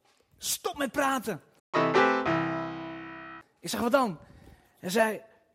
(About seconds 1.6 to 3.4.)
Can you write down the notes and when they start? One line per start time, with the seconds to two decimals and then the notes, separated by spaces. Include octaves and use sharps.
1.74 C3 E3 A4 D#5 B5 C#6
1.94 A3 C4 G4 A4 B4 G#5
2.26 C2 E3